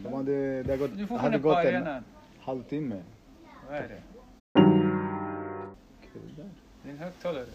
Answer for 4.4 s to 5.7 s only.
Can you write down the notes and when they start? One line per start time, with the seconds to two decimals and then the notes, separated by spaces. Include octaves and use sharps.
4.55 G2 D#3 F#3 F7